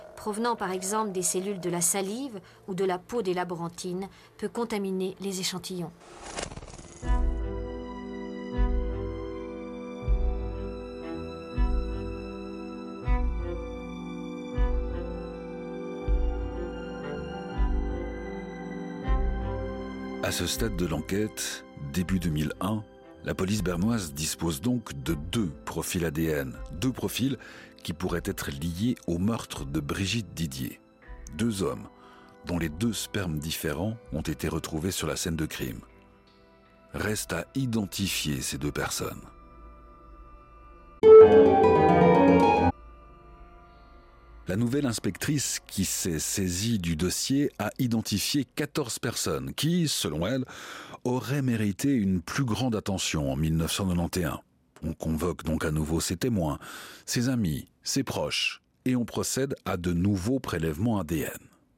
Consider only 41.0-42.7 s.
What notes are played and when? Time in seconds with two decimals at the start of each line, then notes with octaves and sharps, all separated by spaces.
41.03 A4
41.20 G#2
41.32 C#4
41.46 G4
41.63 B4
41.75 D#3
41.89 F3
42.01 A#4
42.15 C#4
42.28 A#4
42.43 G#5
42.57 F2